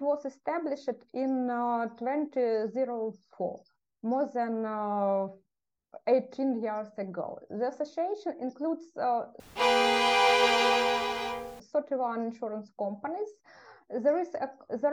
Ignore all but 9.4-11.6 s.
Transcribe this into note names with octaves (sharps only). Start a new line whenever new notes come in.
A#3 G#4 B4 G5